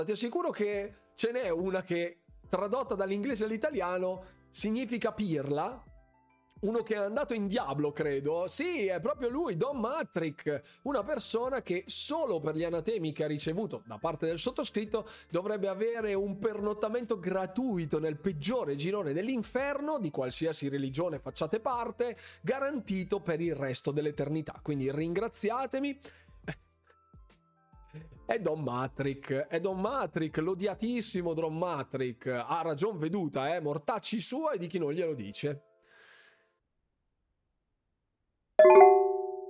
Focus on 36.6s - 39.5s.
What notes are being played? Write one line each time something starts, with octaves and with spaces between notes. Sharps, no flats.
D#5
F#4
A5
G4
F#5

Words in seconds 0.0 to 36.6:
Ti assicuro che ce n'è una che, tradotta dall'inglese all'italiano, significa pirla. Uno che è andato in diablo, credo. Sì, è proprio lui, Don Matrick. Una persona che solo per gli anatemi che ha ricevuto da parte del sottoscritto dovrebbe avere un pernottamento gratuito nel peggiore girone dell'inferno, di qualsiasi religione facciate parte, garantito per il resto dell'eternità. Quindi ringraziatemi. È Don Matrick, è Don Matrick, l'odiatissimo Don Matrick. Ha ragion veduta, eh, mortacci sua e di chi non glielo dice.